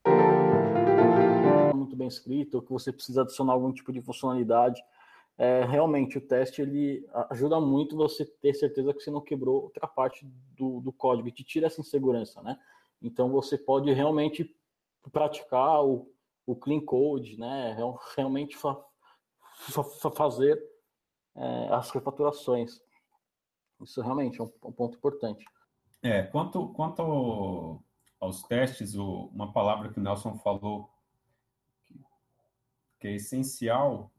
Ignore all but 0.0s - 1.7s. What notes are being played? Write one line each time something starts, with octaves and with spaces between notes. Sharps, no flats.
D3 F3 A#3 G4 A#4
A4
G4 A#4
A2 E3 A#3
F4
G4
A#2 F3 A#3 E4 F4 A4
G4
F4
D3 G3 D4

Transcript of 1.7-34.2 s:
muito bem escrito, que você precisa adicionar algum tipo de funcionalidade é, realmente o teste ele ajuda muito você ter certeza que você não quebrou outra parte do, do código e te tira essa insegurança, né? Então você pode realmente praticar o, o clean code, né? Realmente fa, fa, fazer é, as refaturações. Isso realmente é um, um, ponto importante. É, quanto, quanto aos testes, o, uma palavra que o Nelson falou que, que é essencial